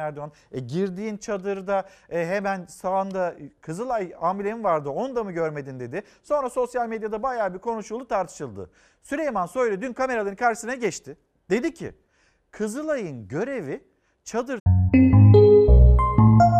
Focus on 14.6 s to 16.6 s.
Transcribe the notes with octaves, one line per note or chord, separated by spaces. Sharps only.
F#2
C4
G#2
G#4
B1
C6
A2
F5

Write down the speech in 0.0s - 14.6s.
Erdoğan e, girdiğin çadırda e, hemen sağında Kızılay amblemi vardı onu da mı görmedin dedi. Sonra sosyal medyada bayağı bir konuşuldu tartışıldı. Süleyman Soylu dün kameraların karşısına geçti. Dedi ki Kızılay'ın görevi çadır